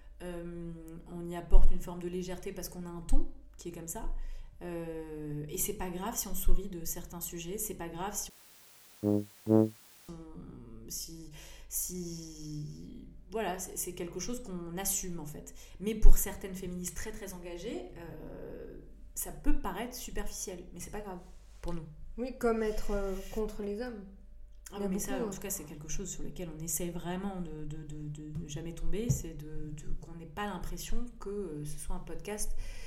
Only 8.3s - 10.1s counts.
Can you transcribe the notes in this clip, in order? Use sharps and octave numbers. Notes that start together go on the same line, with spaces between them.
G#2
A2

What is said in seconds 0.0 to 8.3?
euh, on y apporte une forme de légèreté parce qu'on a un ton qui est comme ça. Euh, et c'est pas grave si on sourit de certains sujets, c'est pas grave si